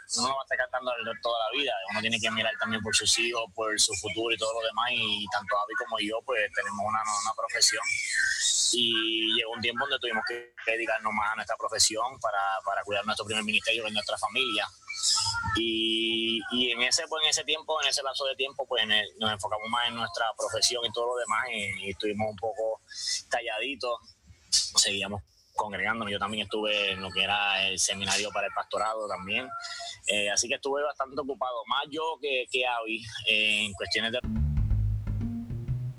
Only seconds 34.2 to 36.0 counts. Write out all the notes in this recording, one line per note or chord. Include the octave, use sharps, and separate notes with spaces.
A2
D2
G#1
G#1
G#1
A#3
A#2
B2